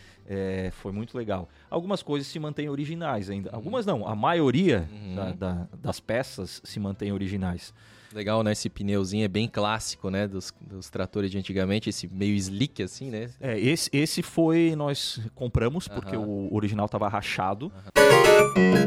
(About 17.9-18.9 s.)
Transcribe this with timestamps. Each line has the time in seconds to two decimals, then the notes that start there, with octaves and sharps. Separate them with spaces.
17.96 C#4 D4 G#4 B4 C#5 A5
18.09 F4 G4 G#4 A#4 C#5
18.24 D4 D#4 F#4 G#4 A4 E5
18.39 D6
18.56 F#2
18.72 C#2 G#5